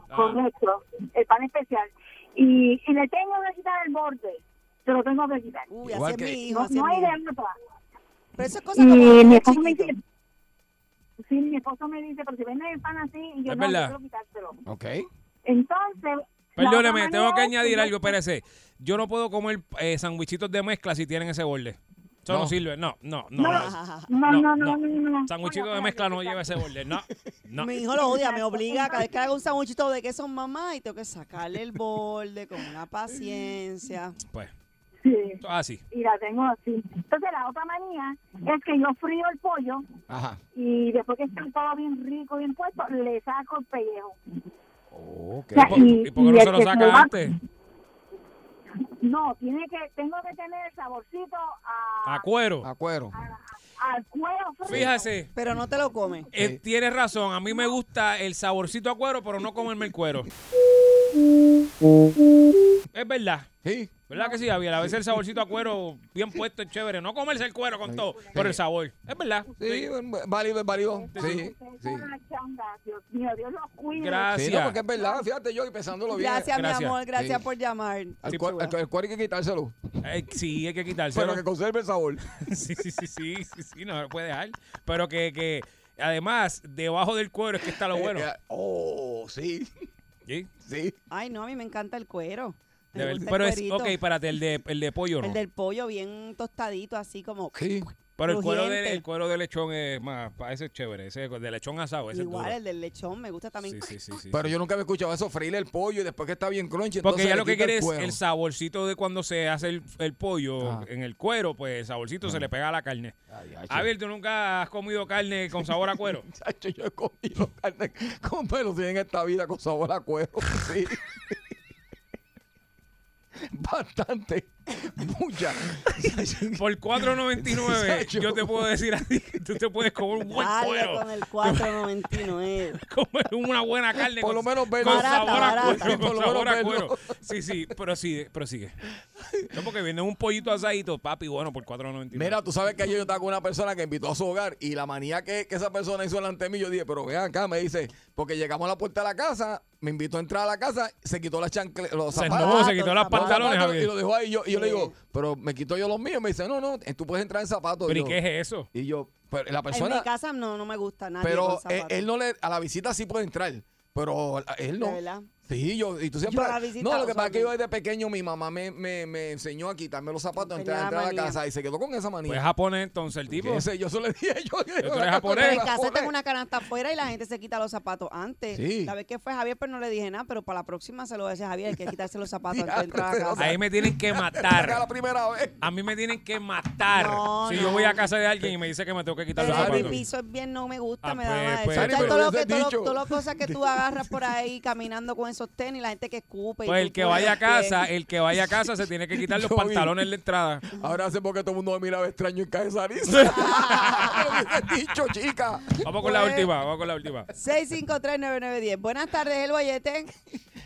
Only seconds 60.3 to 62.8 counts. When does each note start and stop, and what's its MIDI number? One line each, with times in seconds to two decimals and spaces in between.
60.55 61.09 71
61.15 61.62 62
61.82 62.05 51
62.18 62.51 62
62.53 62.74 67